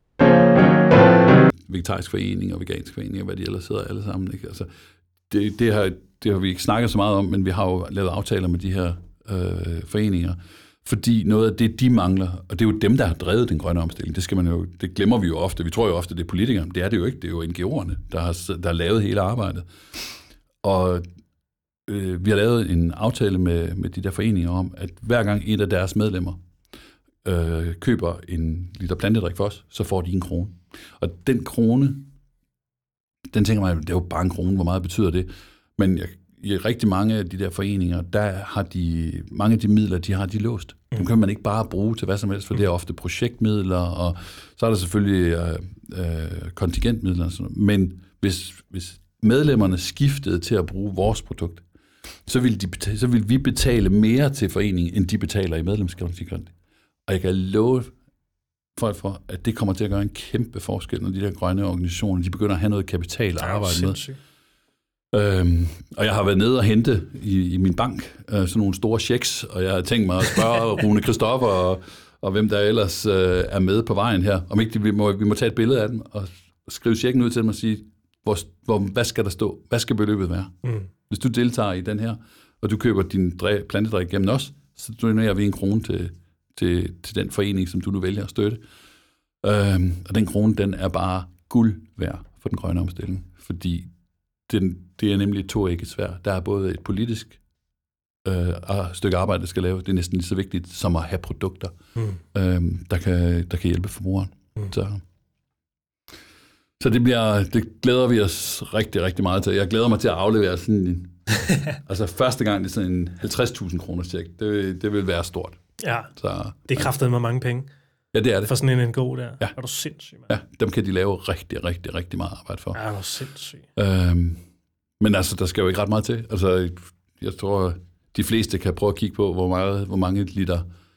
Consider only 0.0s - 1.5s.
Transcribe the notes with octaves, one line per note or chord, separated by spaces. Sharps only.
C#3 F3 A#3 C#4 C5
D#3 F#3 A#3 C#4
A2 F3 A3 C4 B4
C3 D#3 F#3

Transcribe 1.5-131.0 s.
vegetarisk forening og vegansk forening, og hvad de ellers hedder alle sammen. Ikke? Altså, det, det, har, det har vi ikke snakket så meget om, men vi har jo lavet aftaler med de her øh, foreninger, fordi noget af det, de mangler, og det er jo dem, der har drevet den grønne omstilling, det, skal man jo, det glemmer vi jo ofte. Vi tror jo ofte, det er politikerne. Det er det jo ikke. Det er jo NGO'erne, der har, der har lavet hele arbejdet. Og øh, vi har lavet en aftale med, med de der foreninger om, at hver gang et af deres medlemmer øh, køber en liter plantedrik for os, så får de en krone. Og den krone, den tænker man, det er jo bare en krone, hvor meget betyder det? Men jeg, i rigtig mange af de der foreninger, der har de, mange af de midler, de har de låst. Dem mm. kan man ikke bare bruge til hvad som helst, for det er ofte projektmidler, og så er der selvfølgelig øh, øh, kontingentmidler og sådan noget. Men hvis, hvis medlemmerne skiftede til at bruge vores produkt, så vil, de betale, så vil vi betale mere til foreningen, end de betaler i medlemskontingent. Og jeg kan love folk for, at det kommer til at gøre en kæmpe forskel, når de der grønne organisationer, de begynder at have noget kapital at arbejde med. Øhm, og jeg har været nede og hente i, i min bank øh, sådan nogle store checks, og jeg har tænkt mig at spørge Rune Kristoffer og, og hvem der ellers øh, er med på vejen her, om ikke de, vi, må, vi må tage et billede af dem og skrive checken ud til dem og sige, hvor, hvor, hvad skal der stå? Hvad skal beløbet være? Mm. Hvis du deltager i den her, og du køber din plantedrik gennem os, så donerer vi en krone til, til, til den forening, som du nu vælger at støtte. Øhm, og den krone, den er bare guld værd for den grønne omstilling, fordi den, det er nemlig to ikke svært. Der er både et politisk øh, stykke arbejde, der skal lave. Det er næsten lige så vigtigt som at have produkter, mm. øh, der, kan, der kan hjælpe forbrugeren. Mm. Så, så det, bliver, det glæder vi os rigtig, rigtig meget til. Jeg glæder mig til at aflevere sådan en, altså første gang det er sådan en 50.000 kroner tjek. Det, det vil være stort. Ja, så, det kraftet med mange penge. Ja, det er det. For sådan en NGO der. Ja. Er du sindssyg, mand? Ja, dem kan de lave rigtig, rigtig, rigtig meget arbejde for. Ja, er du sindssyg. Øhm, men altså, der skal jo ikke ret meget til. Altså, jeg tror, de fleste kan prøve at kigge på, hvor, meget, hvor mange liter